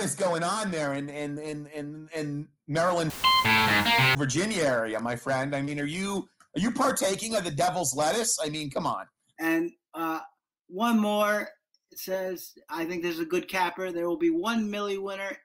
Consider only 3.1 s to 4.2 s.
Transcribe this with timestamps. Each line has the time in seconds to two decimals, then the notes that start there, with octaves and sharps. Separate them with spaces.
3.25 C6
3.45 A2
3.68 G#2
3.86 A#3
3.99 C3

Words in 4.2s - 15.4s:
Virginia area, my friend. I mean, are you are you partaking of the devil's lettuce? I mean, come on. And uh, one more it says, I think there's a good capper. There will be one Milly winner,